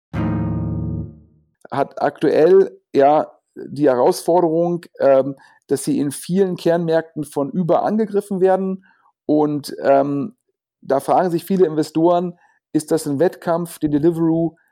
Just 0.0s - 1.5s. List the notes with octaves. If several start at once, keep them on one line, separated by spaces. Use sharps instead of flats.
D#2 A2 F3 D#4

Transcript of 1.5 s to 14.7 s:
hat aktuell ja die Herausforderung, ähm, dass sie in vielen Kernmärkten von über angegriffen werden. Und ähm, da fragen sich viele Investoren, ist das ein Wettkampf, den Deliveroo